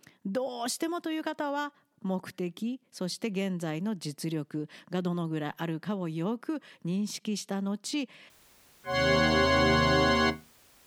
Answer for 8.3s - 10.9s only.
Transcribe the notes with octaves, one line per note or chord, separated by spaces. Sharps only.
D#2 C3 C#5 F#5 C6